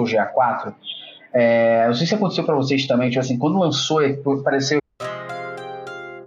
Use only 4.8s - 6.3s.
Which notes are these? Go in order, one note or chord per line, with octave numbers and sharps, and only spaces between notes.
C3 F3 G#3 D#5
F5
G5
F5